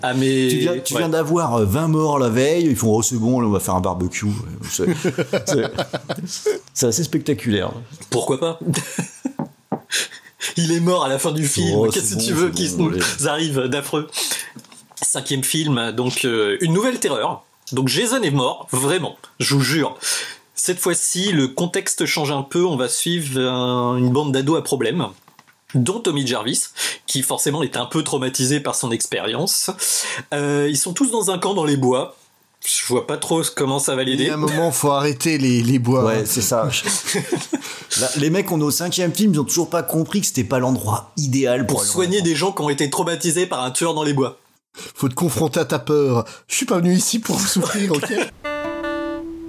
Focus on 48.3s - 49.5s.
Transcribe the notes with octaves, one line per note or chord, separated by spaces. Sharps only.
D4
E4
D4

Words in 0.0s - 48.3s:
Ah mais Tu viens, tu ouais. viens d'avoir euh, 20 morts la veille, ils font oh c'est bon, là, on va faire un barbecue. C'est- assez spectaculaire. Pourquoi pas? Il est mort à la fin du film. Oh, Qu'est-ce que tu veux qu'il bon, nous arrive d'affreux? Cinquième film, donc euh, une nouvelle terreur. Donc Jason est mort, vraiment, je vous jure. Cette fois-ci, le contexte change un peu. On va suivre un- une bande d'ados à problème, dont Tommy Jarvis, qui forcément est un peu traumatisé par son expérience. Euh, ils sont tous dans un camp dans les bois. Je vois pas trop comment ça va Il y l'aider. a un moment, faut arrêter les, les bois. Ouais, c'est ça. Là, les mecs, on est au cinquième film, ils ont toujours pas compris que c'était pas l'endroit idéal pour, soigner des gens qui ont été traumatisés par un tueur dans les bois. Faut te confronter à ta peur. Je suis pas venu ici pour souffrir, ok